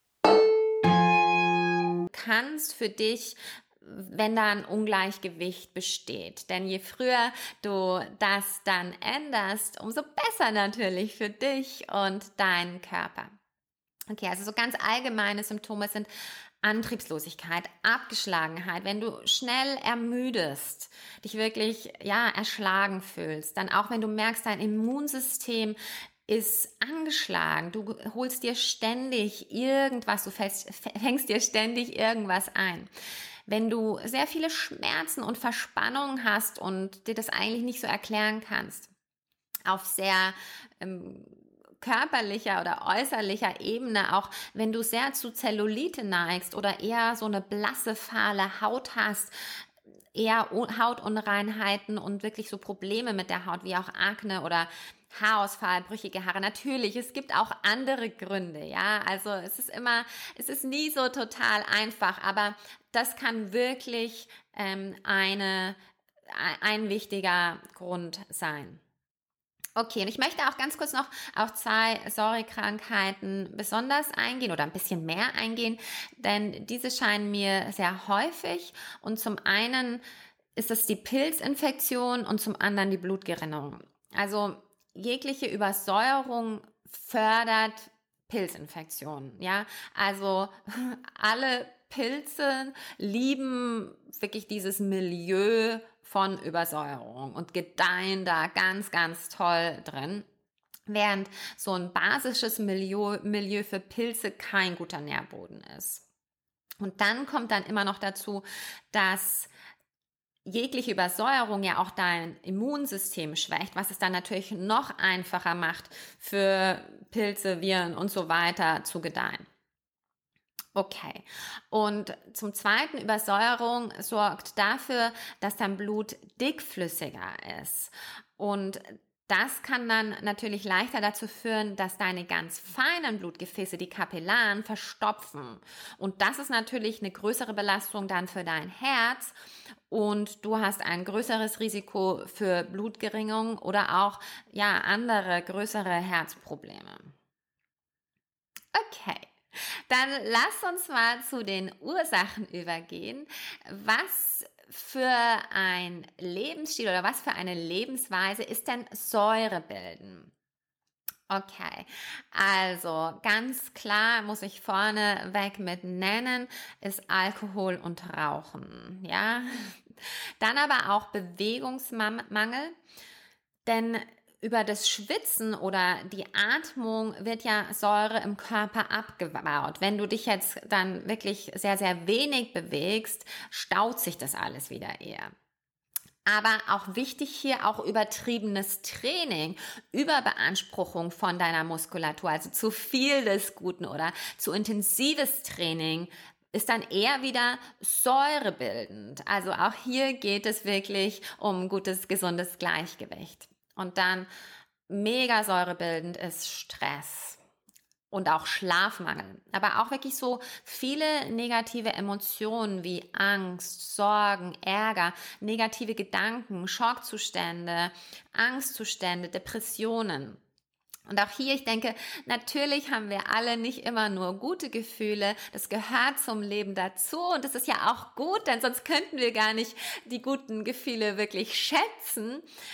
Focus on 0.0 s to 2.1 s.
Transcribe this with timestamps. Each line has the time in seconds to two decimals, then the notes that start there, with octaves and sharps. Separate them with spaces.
0.24 A4
0.84 F3 G#5